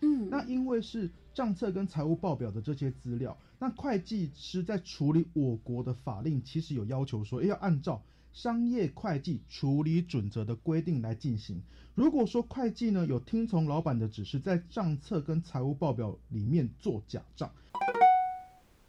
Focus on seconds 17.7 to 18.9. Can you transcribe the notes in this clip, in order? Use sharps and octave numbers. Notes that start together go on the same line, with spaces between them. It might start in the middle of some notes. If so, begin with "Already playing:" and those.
B5
G5
B4
A#4
F#5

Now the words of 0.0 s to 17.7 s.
嗯那因为是账册跟财务报表的这些资料，那会计师在处理我国的法令，其实有要求说，要按照。商业会计处理准则的规定来进行。如果说会计呢有听从老板的指示，在账册跟财务报表里面做假账，